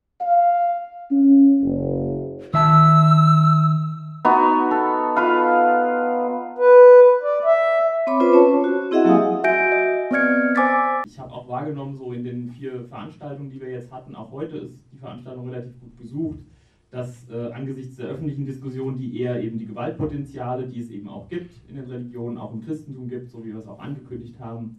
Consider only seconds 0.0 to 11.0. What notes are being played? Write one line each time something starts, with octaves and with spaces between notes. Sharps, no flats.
F5
C#4
F#1
D#3 E5 A5 E6
B3 D#4 F#4
A4
F4 B4 F5
B4
D5
E5
C4 C#5 B5 D6
C#4 F4 B4 C5
C#4 C#5 A5 C#6
F#4
C4 E4 G#4 D#5 E5 F#5
F#3 A#3 G4 F5 G#5 D#6
F#4 E5 G#5 G6 A#6 D7
D#5
B3 C4 D5 F6 G#6 C#7
C5 G#5 D6 E6 A6 B6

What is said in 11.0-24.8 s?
ich habe auch wahrgenommen, so in den vier Veranstaltungen, die wir jetzt hatten, auch heute ist die Veranstaltung relativ gut besucht, dass äh, angesichts der öffentlichen Diskussion, die eher eben die Gewaltpotenziale, die es eben auch gibt in den Religionen, auch im Christentum gibt, so wie wir es auch angekündigt haben